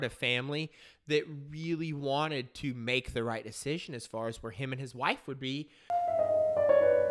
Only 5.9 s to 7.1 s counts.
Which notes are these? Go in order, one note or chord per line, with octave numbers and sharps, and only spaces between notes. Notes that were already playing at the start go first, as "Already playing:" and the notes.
Already playing: F5
E5
D#5
D5
C#5
B4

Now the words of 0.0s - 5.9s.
a family that really wanted to make the right decision as far as where him and his wife would be